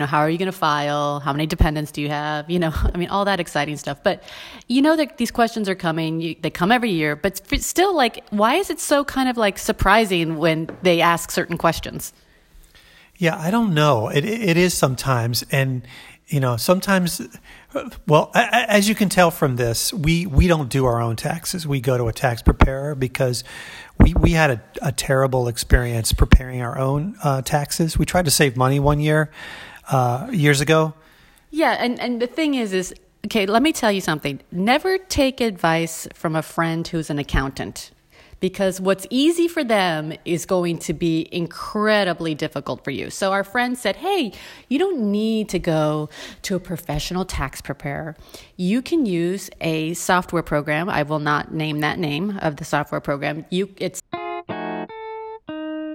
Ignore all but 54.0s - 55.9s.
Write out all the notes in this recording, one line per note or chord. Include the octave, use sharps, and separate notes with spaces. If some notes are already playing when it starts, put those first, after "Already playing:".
F4 G#4
F3 A3 D#4 F#4 G#5
A4
D#4